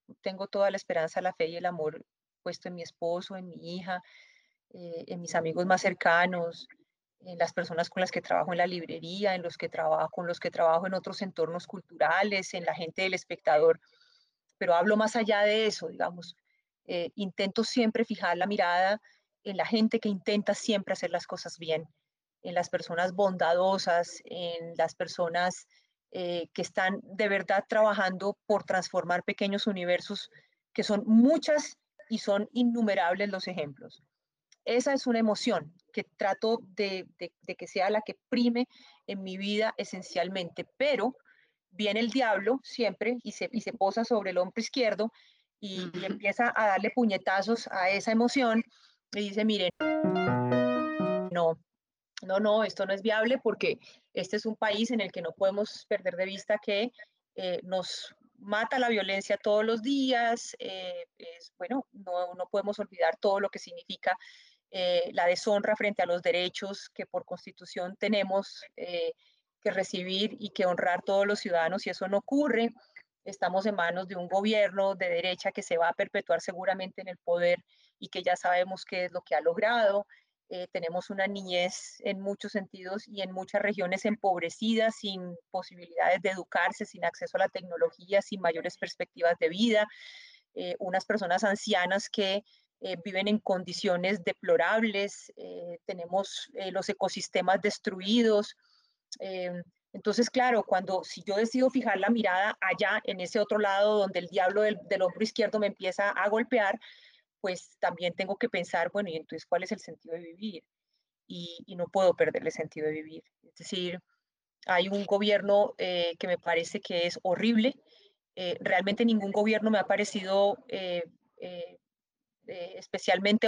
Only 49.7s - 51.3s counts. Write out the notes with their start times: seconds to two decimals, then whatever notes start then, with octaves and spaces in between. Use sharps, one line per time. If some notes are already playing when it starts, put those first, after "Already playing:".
49.80 D#4 F5
50.04 F#3
50.15 F5
50.27 B2
50.51 B3 D#5
50.76 D#4
51.00 F#3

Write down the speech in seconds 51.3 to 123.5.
no, no, no, esto no es viable porque este es un país en el que no podemos perder de vista que eh, nos mata la violencia todos los días, eh, es, bueno, no, no podemos olvidar todo lo que significa eh, la deshonra frente a los derechos que por constitución tenemos eh, que recibir y que honrar todos los ciudadanos y eso no ocurre. Estamos en manos de un gobierno de derecha que se va a perpetuar seguramente en el poder y que ya sabemos qué es lo que ha logrado. Eh, tenemos una niñez en muchos sentidos y en muchas regiones empobrecidas, sin posibilidades de educarse, sin acceso a la tecnología, sin mayores perspectivas de vida. unas personas ancianas que eh, viven en condiciones deplorables, eh, tenemos eh, los ecosistemas destruidos. entonces, claro, cuando si yo decido fijar la mirada allá, en ese otro lado donde el diablo del, hombro izquierdo me empieza a golpear, pues también tengo que pensar, bueno, ¿y entonces cuál es el sentido de vivir? Y, no puedo perderle sentido de vivir. Es decir, hay un gobierno que me parece que es horrible. realmente ningún gobierno me ha parecido eh, especialmente